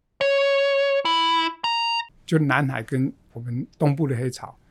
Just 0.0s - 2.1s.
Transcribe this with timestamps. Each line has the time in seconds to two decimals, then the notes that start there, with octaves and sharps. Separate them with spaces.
0.21 C#5
1.05 E4
1.64 A#5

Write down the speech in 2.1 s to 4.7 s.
就南海跟我们东部的黑潮，